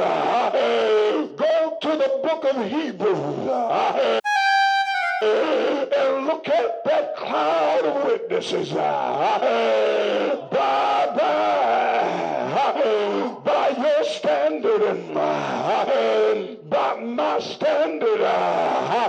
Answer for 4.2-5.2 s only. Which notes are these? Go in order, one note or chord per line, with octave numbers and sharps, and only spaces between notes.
G#5
G5
G5
F#5
F5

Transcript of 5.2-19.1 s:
and look at that cloud of witnesses. Bye bye. By your standard and by my standard,